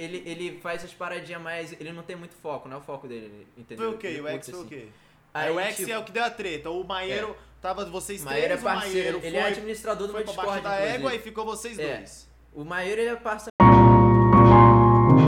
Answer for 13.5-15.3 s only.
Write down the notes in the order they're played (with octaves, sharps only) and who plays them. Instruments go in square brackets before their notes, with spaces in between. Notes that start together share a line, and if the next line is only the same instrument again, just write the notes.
[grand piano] C2 A#2 A#5 C#6
C2 A#2 A#5 C#6
G#5 C6
C3 D#3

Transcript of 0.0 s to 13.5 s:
ele, ele faz as paradinhas, mas ele não tem muito foco, não é o foco dele, entendeu? Foi o quê? O X foi o assim. quê? Aí, o X tipo, é o que deu a treta. O Maieiro tava vocês três, Maieiro é o parceiro, Maieiro ele é foi, administrador do foi meu Discord, da égua e ficou vocês É. dois. O Maieiro ele é parça